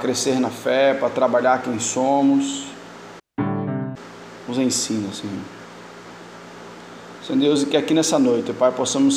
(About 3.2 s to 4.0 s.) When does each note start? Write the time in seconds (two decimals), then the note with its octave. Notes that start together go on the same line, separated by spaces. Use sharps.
3.38 A2 D3 G3 D4
3.67 C3